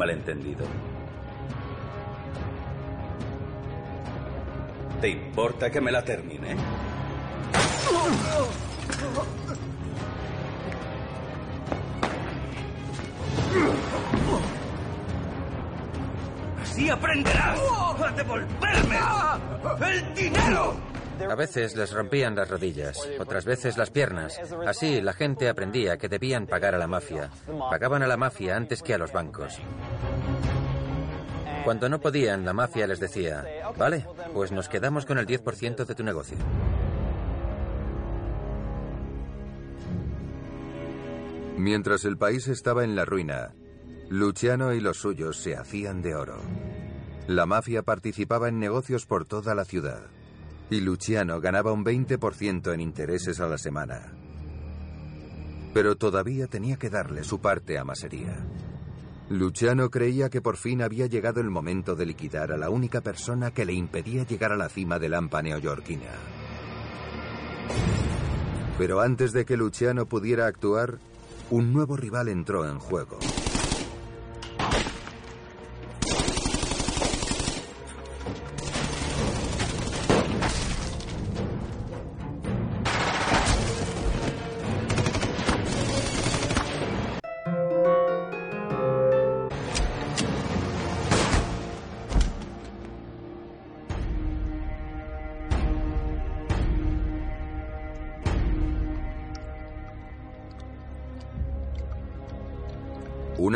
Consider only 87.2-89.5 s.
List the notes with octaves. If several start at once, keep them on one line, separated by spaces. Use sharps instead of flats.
E5
F3
E4
F#4
A#4
G#4
G#3
C2
A4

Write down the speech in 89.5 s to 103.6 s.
Un